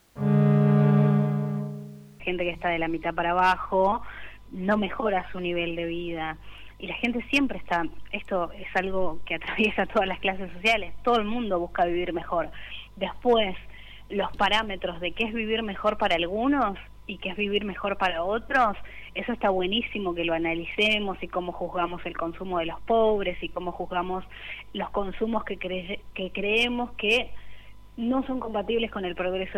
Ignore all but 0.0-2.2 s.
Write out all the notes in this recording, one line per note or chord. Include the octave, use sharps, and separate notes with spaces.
D3 G#3